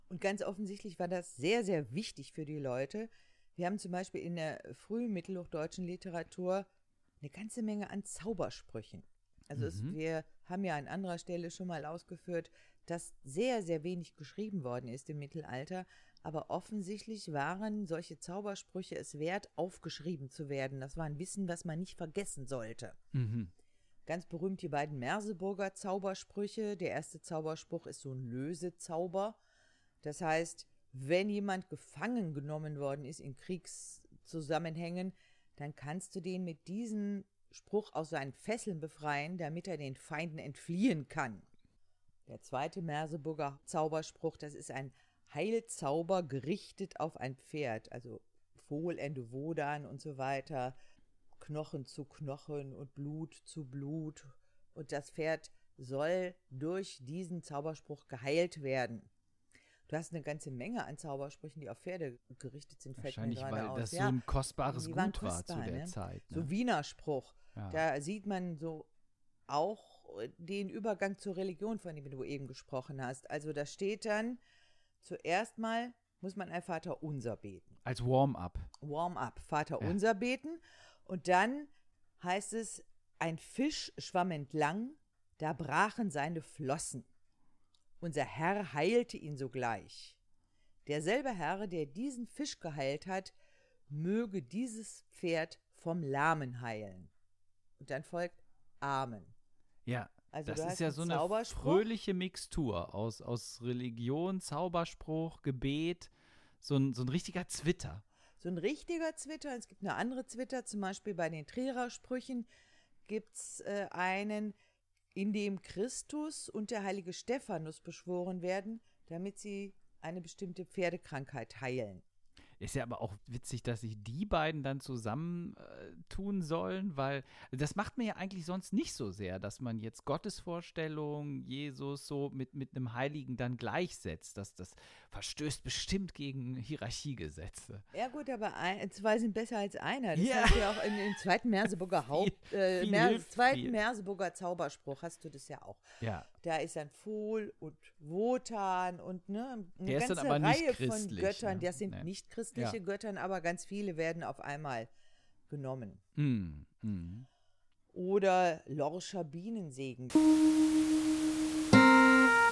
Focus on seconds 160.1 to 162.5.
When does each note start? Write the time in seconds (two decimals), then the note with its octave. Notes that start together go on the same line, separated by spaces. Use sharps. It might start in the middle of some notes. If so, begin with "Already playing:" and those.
160.15 D#4
161.73 C4 A#4 A#5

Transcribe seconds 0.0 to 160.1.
Und ganz offensichtlich war das sehr, sehr wichtig für die Leute. Wir haben zum Beispiel in der frühen mittelhochdeutschen Literatur eine ganze Menge an Zaubersprüchen. Also mhm. es, wir haben ja an anderer Stelle schon mal ausgeführt, dass sehr, sehr wenig geschrieben worden ist im Mittelalter, aber offensichtlich waren solche Zaubersprüche es wert, aufgeschrieben zu werden. Das war ein Wissen, was man nicht vergessen sollte. Mhm. Ganz berühmt die beiden Merseburger Zaubersprüche. Der erste Zauberspruch ist so ein Lösezauber. Das heißt, wenn jemand gefangen genommen worden ist in Kriegszusammenhängen, dann kannst du den mit diesem Spruch aus seinen Fesseln befreien, damit er den Feinden entfliehen kann. Der zweite Merseburger Zauberspruch, das ist ein Heilzauber gerichtet auf ein Pferd, also Vohlende Wodan und so weiter, Knochen zu Knochen und Blut zu Blut. Und das Pferd soll durch diesen Zauberspruch geheilt werden. Du hast eine ganze Menge an Zaubersprüchen, die auf Pferde gerichtet sind. Wahrscheinlich, weil aus. das ja, so ein kostbares Gut war kostbar, zu der ne? Zeit. Ne? So Wiener Spruch. Ja. Da sieht man so auch den Übergang zur Religion, von dem du eben gesprochen hast. Also da steht dann, zuerst mal muss man ein Vater unser beten. Als Warm-up. Warm-up, Vater ja. unser beten. Und dann heißt es, ein Fisch schwamm entlang, da brachen seine Flossen. Unser Herr heilte ihn sogleich. Derselbe Herr, der diesen Fisch geheilt hat, möge dieses Pferd vom Lahmen heilen. Und dann folgt Amen. Ja, also das ist ja so eine fröhliche Mixtur aus, aus Religion, Zauberspruch, Gebet, so ein, so ein richtiger Zwitter. So ein richtiger Zwitter. Es gibt eine andere Zwitter, zum Beispiel bei den Trierer Sprüchen gibt es äh, einen, in dem Christus und der heilige Stephanus beschworen werden, damit sie eine bestimmte Pferdekrankheit heilen. Ist ja aber auch witzig, dass sich die beiden dann zusammen äh, tun sollen, weil das macht man ja eigentlich sonst nicht so sehr, dass man jetzt Gottesvorstellung, Jesus so mit, mit einem Heiligen dann gleichsetzt. Das, das verstößt bestimmt gegen Hierarchiegesetze. Ja gut, aber ein, zwei sind besser als einer. Das ja. hast du ja auch in, im zweiten Merseburger Haupt, äh, Mer zweiten viel. Merseburger Zauberspruch hast du das ja auch. Ja. Da ist dann Fohl und Wotan und ne, eine Der ganze Reihe von Göttern. Ne? Das sind nee. nicht christliche ja. Göttern, aber ganz viele werden auf einmal genommen. Mm, mm. Oder Lorscher Bienensegen.